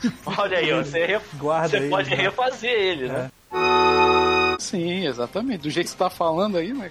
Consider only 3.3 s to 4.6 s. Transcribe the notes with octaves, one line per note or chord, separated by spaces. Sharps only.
E2 F#4 A4 D#6